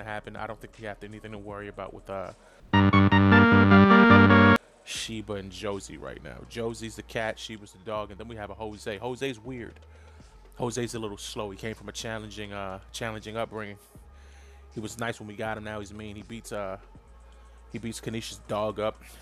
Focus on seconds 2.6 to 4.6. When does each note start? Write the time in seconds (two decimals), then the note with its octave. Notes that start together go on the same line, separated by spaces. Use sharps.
2.73 G2 A#5
2.93 G2 C#6
3.12 G2 A#5
3.31 A#3 A5
3.52 G2
3.71 G3 F5
3.90 A#3 D5
4.10 G2 D5
4.30 A#3 C#5